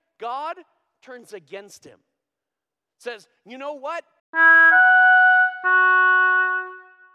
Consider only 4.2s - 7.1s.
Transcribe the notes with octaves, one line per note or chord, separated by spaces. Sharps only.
E4
F#5
F#4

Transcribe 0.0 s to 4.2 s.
God, turns against him. Says, you know what?